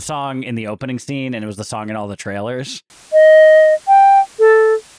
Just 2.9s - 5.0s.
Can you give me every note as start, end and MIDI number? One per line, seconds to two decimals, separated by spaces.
3.13 3.74 75
3.88 4.20 79
4.39 4.74 69